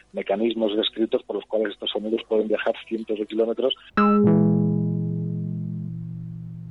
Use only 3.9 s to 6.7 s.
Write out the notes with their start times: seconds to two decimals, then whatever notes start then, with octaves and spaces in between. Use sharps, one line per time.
3.97 G#3 E6
4.24 A#2 E3